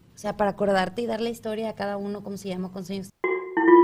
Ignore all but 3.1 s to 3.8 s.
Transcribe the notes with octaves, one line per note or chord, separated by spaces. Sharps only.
F#4
E4
F4